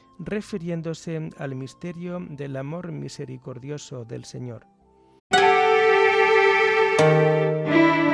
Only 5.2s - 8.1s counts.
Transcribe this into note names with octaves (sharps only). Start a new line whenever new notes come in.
G4 A4 F#5 G#5
D#3
D4 E4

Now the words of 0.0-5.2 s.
refiriéndose al misterio del amor misericordioso del Señor